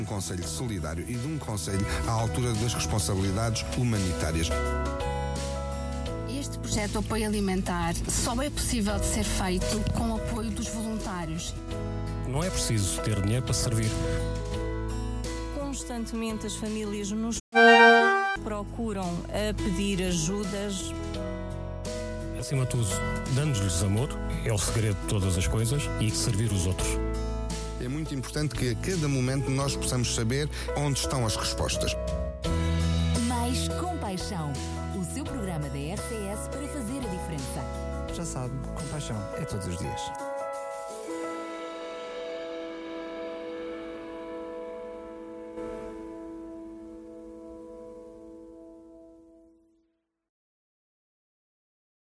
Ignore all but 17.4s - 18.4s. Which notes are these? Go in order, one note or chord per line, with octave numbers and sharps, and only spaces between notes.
A#3 G5
A#5
A#3 G5
G4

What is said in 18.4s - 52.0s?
procuram a pedir ajudas. Acima de tudo, dando-lhes amor, é o segredo de todas as coisas, e servir os outros. É muito importante que a cada momento nós possamos saber onde estão as respostas. Mais Compaixão, o seu programa da RCS para fazer a diferença. Já sabe, compaixão é todos os dias.